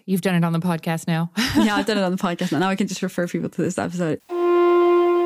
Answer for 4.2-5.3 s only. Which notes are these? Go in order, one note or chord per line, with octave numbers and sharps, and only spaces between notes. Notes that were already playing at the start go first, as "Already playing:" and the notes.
F4